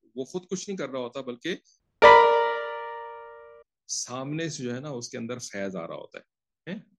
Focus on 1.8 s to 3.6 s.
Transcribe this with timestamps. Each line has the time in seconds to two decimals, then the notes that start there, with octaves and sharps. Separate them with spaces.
2.02 A#4 D5 B5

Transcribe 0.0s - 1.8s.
وہ خود کچھ نہیں کر رہا ہوتا، بلکہ